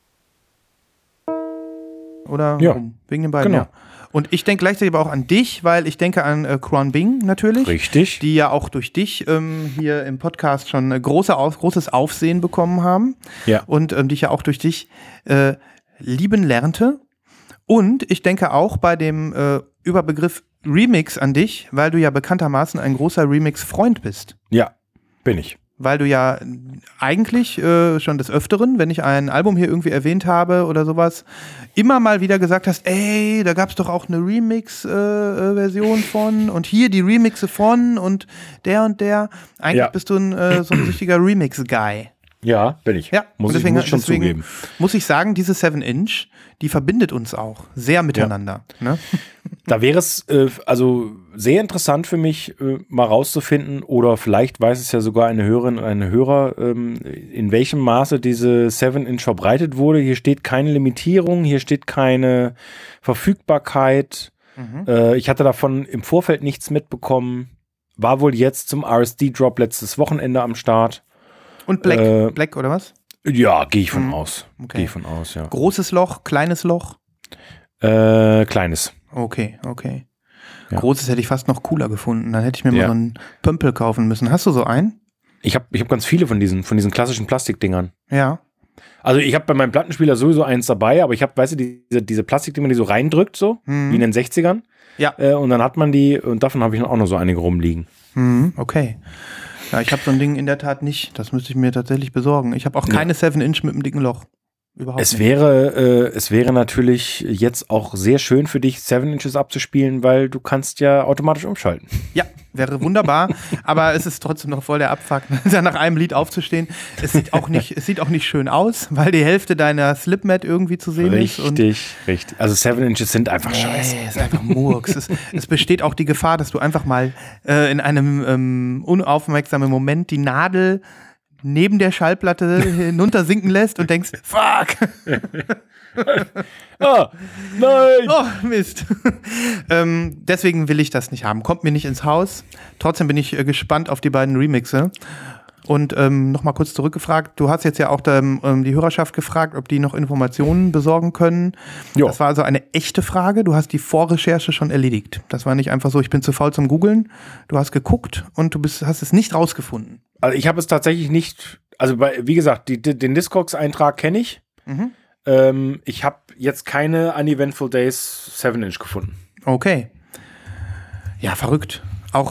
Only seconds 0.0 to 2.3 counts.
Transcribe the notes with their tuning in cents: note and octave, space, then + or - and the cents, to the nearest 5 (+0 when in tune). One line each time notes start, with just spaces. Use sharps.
E4 -45 A#4 -20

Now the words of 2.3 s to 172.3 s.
Oder ja. warum? Wegen den beiden. Genau. Ja. Und ich denke gleichzeitig aber auch an dich, weil ich denke an äh, Quan Bing natürlich. Richtig. Die ja auch durch dich ähm, hier im Podcast schon äh, große auf, großes Aufsehen bekommen haben. Ja. Und ähm, die ich ja auch durch dich äh, lieben lernte. Und ich denke auch bei dem äh, Überbegriff Remix an dich, weil du ja bekanntermaßen ein großer Remix-Freund bist. Ja, bin ich weil du ja eigentlich äh, schon des Öfteren, wenn ich ein Album hier irgendwie erwähnt habe oder sowas, immer mal wieder gesagt hast, ey, da gab es doch auch eine Remix-Version äh, von und hier die Remixe von und der und der. Eigentlich ja. bist du ein, äh, so ein richtiger Remix-Guy. Ja, bin ich. Ja, muss deswegen, ich muss schon zugeben. Muss ich sagen, diese 7-Inch, die verbindet uns auch sehr miteinander. Ja. Ne? Da wäre es äh, also sehr interessant für mich, äh, mal rauszufinden, oder vielleicht weiß es ja sogar eine Hörerin oder ein Hörer, ähm, in welchem Maße diese 7-Inch verbreitet wurde. Hier steht keine Limitierung, hier steht keine Verfügbarkeit. Mhm. Äh, ich hatte davon im Vorfeld nichts mitbekommen. War wohl jetzt zum RSD-Drop letztes Wochenende am Start. Und Black, äh, Black oder was? Ja, gehe ich von mhm. aus. Okay. Gehe ich von aus, ja. Großes Loch, kleines Loch? Äh, kleines. Okay, okay. Ja. Großes hätte ich fast noch cooler gefunden. Dann hätte ich mir ja. mal so einen Pömpel kaufen müssen. Hast du so einen? Ich habe ich hab ganz viele von diesen, von diesen klassischen Plastikdingern. Ja. Also ich habe bei meinem Plattenspieler sowieso eins dabei, aber ich habe, weißt du, diese, diese Plastik, die man die so reindrückt, so, mhm. wie in den 60ern. Ja. Äh, und dann hat man die, und davon habe ich auch noch so einige rumliegen. Mhm, okay. Ja, ich habe so ein Ding in der Tat nicht. Das müsste ich mir tatsächlich besorgen. Ich habe auch keine 7-Inch mit einem dicken Loch. Überhaupt es nicht. wäre, äh, es wäre natürlich jetzt auch sehr schön für dich, 7 Inches abzuspielen, weil du kannst ja automatisch umschalten. Ja, wäre wunderbar, aber es ist trotzdem noch voll der Abfuck, nach einem Lied aufzustehen. Es sieht auch nicht, es sieht auch nicht schön aus, weil die Hälfte deiner Slipmat irgendwie zu sehen richtig, ist. Richtig, richtig. Also 7 Inches sind einfach nee, scheiße. Es ist einfach Murks. es, es, besteht auch die Gefahr, dass du einfach mal äh, in einem ähm, unaufmerksamen Moment die Nadel neben der Schallplatte hinuntersinken lässt und denkst, fuck. ah, nein! Oh, Mist. ähm, deswegen will ich das nicht haben. Kommt mir nicht ins Haus. Trotzdem bin ich äh, gespannt auf die beiden Remixe. Und ähm, nochmal kurz zurückgefragt, du hast jetzt ja auch ähm, die Hörerschaft gefragt, ob die noch Informationen besorgen können. Jo. Das war also eine echte Frage. Du hast die Vorrecherche schon erledigt. Das war nicht einfach so, ich bin zu faul zum Googeln. Du hast geguckt und du bist, hast es nicht rausgefunden. Also ich habe es tatsächlich nicht, also bei, wie gesagt, die, den Discogs-Eintrag kenne ich. Mhm. Ähm, ich habe jetzt keine Uneventful Days 7-Inch gefunden. Okay. Ja, verrückt. Auch